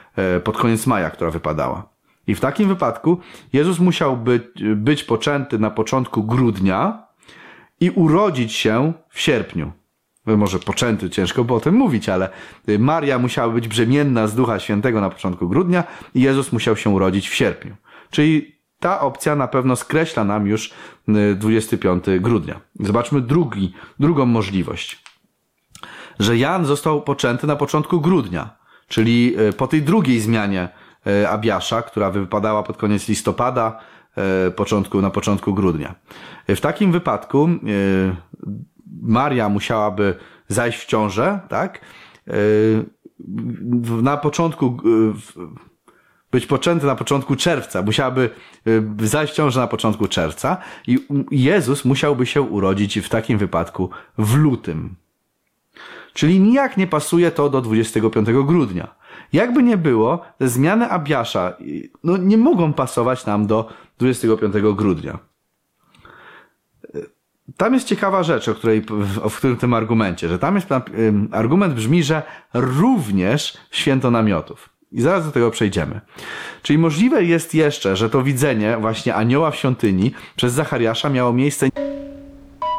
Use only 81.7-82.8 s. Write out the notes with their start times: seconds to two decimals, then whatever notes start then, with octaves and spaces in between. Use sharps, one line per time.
81.76 C#4 C#5 D5
82.62 D#5 B5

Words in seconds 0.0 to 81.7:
e, pod koniec maja, która wypadała. I w takim wypadku Jezus musiał być, być poczęty na początku grudnia i urodzić się w sierpniu. Może poczęty, ciężko było o tym mówić, ale Maria musiała być brzemienna z Ducha Świętego na początku grudnia i Jezus musiał się urodzić w sierpniu. Czyli ta opcja na pewno skreśla nam już 25 grudnia. Zobaczmy drugi, drugą możliwość. Że Jan został poczęty na początku grudnia, czyli e, po tej drugiej zmianie Abiasza, która wypadała pod koniec listopada, e, początku, na początku grudnia. E, w takim wypadku Maria musiałaby zajść w ciążę, tak? Na początku, być poczęty na początku czerwca, musiałaby zajść w ciążę na początku czerwca i Jezus musiałby się urodzić w takim wypadku w lutym. Czyli nijak nie pasuje to do 25 grudnia. Jakby nie było, zmiany Abiasza no, nie mogą pasować nam do 25 grudnia. Tam jest ciekawa rzecz, o której, w którym tym argumencie, że tam jest, argument brzmi, że również święto namiotów. I zaraz do tego przejdziemy. Czyli możliwe jest jeszcze, że to widzenie właśnie anioła w świątyni przez Zachariasza miało miejsce